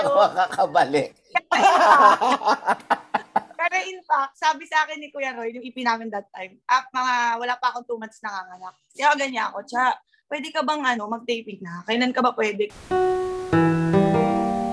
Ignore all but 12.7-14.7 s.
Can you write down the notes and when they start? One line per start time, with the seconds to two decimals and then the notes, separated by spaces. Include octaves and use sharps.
12.91 F#4
13.53 E3
13.93 G3
14.14 A#3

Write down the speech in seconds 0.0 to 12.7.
ako makakabalik. Pero in fact, sabi sa akin ni Kuya Roy, yung EP namin that time, ah, mga wala pa akong two months nanganganak. Kaya ganyan ako, tsaka, pwede ka bang ano, mag-taping na? Kailan ka ba pwede?